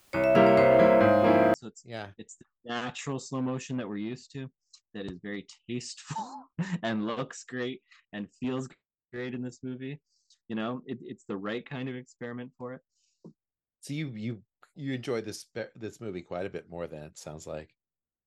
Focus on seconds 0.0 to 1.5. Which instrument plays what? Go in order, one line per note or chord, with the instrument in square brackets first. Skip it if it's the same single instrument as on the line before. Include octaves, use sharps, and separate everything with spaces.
[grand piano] C2 [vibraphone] C#5
[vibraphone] E5
[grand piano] C3 G3 A#3 E4 [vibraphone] F5
[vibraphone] C#5
[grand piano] C2 [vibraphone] C5
[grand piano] C3 G3 A#3 E4
G#2
F3 A#3 C#4 E4